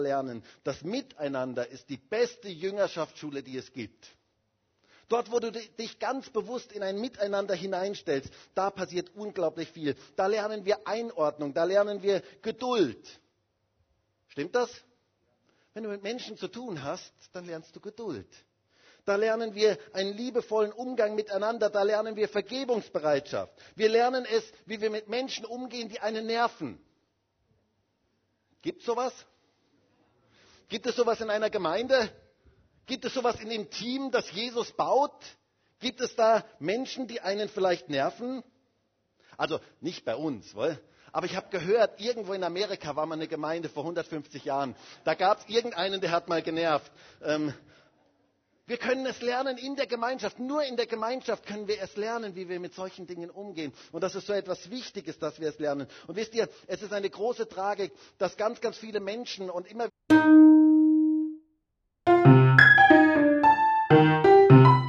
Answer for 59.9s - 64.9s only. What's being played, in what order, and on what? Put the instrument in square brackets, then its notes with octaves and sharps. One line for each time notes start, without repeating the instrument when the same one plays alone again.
[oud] D#4
[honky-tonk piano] F4
C3
G#6
G5
D#4
D4
A5
D#3
G4
C3
B5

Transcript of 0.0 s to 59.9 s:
lernen. Das Miteinander ist die beste Jüngerschaftsschule, die es gibt. Dort, wo du dich ganz bewusst in ein Miteinander hineinstellst, da passiert unglaublich viel. Da lernen wir Einordnung, da lernen wir Geduld. Stimmt das? Wenn du mit Menschen zu tun hast, dann lernst du Geduld. Da lernen wir einen liebevollen Umgang miteinander. Da lernen wir Vergebungsbereitschaft. Wir lernen es, wie wir mit Menschen umgehen, die einen nerven. Gibt es sowas? Gibt es sowas in einer Gemeinde? Gibt es sowas in dem Team, das Jesus baut? Gibt es da Menschen, die einen vielleicht nerven? Also nicht bei uns, wohl? Aber ich habe gehört, irgendwo in Amerika war mal eine Gemeinde vor 150 Jahren. Da gab es irgendeinen, der hat mal genervt. Ähm, wir können es lernen in der Gemeinschaft. Nur in der Gemeinschaft können wir es lernen, wie wir mit solchen Dingen umgehen. Und das ist so etwas Wichtiges, dass wir es lernen. Und wisst ihr, es ist eine große Tragik, dass ganz, ganz viele Menschen und immer